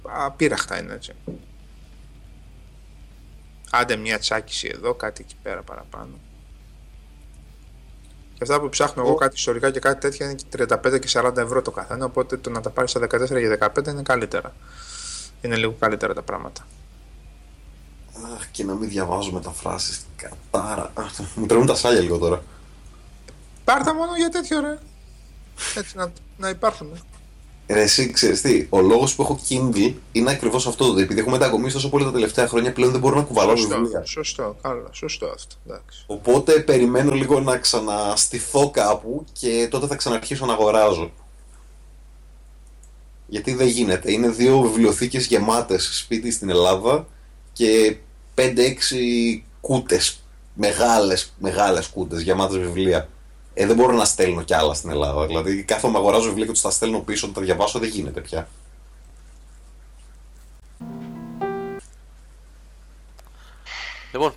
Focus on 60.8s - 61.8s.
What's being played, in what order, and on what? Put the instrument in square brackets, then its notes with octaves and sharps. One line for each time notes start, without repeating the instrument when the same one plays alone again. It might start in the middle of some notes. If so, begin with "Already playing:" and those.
Already playing: [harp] E2 E3 A#3
C3
E4
[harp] F3 [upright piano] G4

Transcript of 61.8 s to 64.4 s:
Λοιπόν,